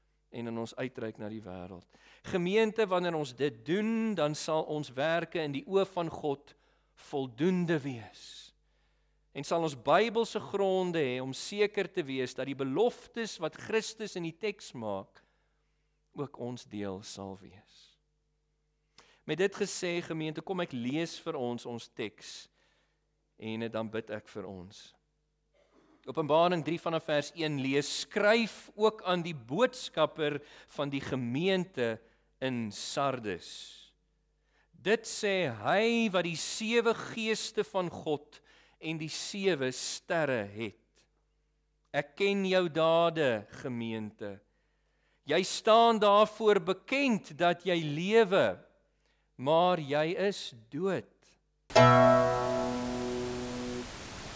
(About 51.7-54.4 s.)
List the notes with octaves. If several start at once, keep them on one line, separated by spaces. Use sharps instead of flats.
B2 E5